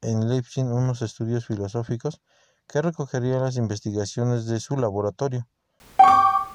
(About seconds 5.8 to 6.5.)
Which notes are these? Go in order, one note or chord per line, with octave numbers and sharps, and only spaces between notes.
G5 C#6 D6